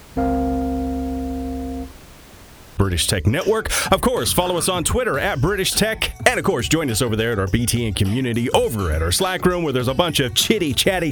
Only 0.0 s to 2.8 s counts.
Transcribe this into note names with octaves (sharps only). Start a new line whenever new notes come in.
G1 C#2 C4 A#4 F5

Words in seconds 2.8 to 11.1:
British Tech Network. Of course, follow us on Twitter at British Tech. And of course, join us over there at our BTN and community over at our Slack room where there's a bunch of chitty chatty